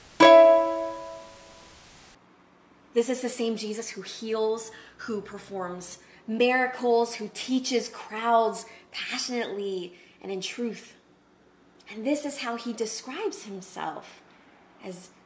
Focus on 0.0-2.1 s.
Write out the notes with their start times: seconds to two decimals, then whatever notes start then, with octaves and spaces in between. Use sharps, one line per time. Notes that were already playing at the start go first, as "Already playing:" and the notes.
0.20 E4 C#5 E5